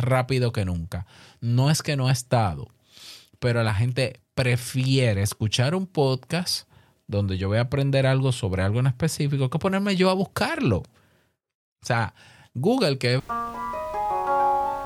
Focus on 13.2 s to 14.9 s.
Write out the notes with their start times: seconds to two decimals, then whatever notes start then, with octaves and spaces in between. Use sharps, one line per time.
13.29 A#3
13.54 B5
13.73 D#5
13.94 G#4
14.10 F#3
14.27 C#4
14.39 G5
14.65 A5